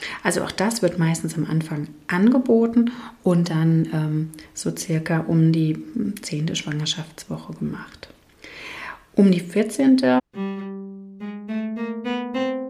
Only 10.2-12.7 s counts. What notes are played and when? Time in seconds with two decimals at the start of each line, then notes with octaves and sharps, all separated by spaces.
10.35 G3
11.20 G#3
11.48 A3
11.77 A#3
12.05 B3
12.34 C4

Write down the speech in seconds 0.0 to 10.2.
Also auch das wird meistens am Anfang angeboten und dann ähm, so circa um die zehnte Schwangerschaftswoche gemacht. Um die 14.